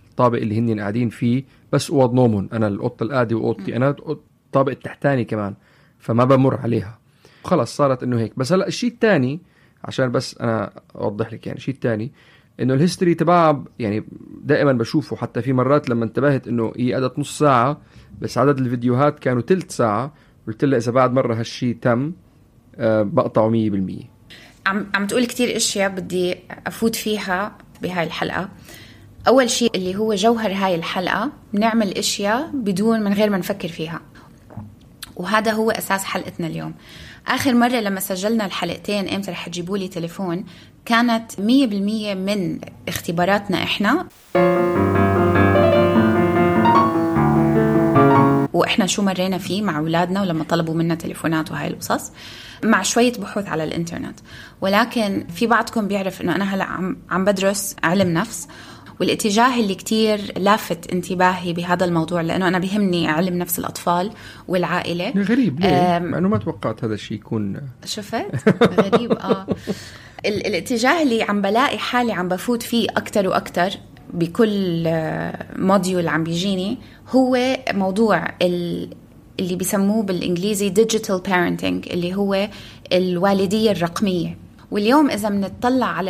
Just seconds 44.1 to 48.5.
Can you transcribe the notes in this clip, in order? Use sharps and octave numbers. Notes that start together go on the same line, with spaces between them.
F3 C#5
F3
G2
G2
F3
G2
F3 D5
E5
F3 D5
A2
F3
F3
A2
A#5
E3 C#6
E3
D2
E3
A3
E3
C#3 D6
A#5
C#3 C#6